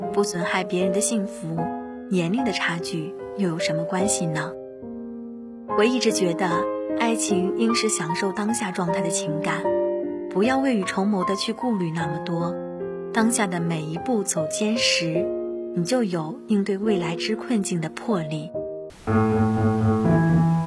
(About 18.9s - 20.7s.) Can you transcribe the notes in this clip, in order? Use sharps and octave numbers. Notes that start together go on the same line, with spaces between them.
A2
A2
A2
A2
E3 E4
E3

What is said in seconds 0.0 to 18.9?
不损害别人的幸福，年龄的差距又有什么关系呢？我一直觉得，爱情应是享受当下状态的情感，不要未雨绸缪的去顾虑那么多。当下的每一步走坚实，你就有应对未来之困境的魄力。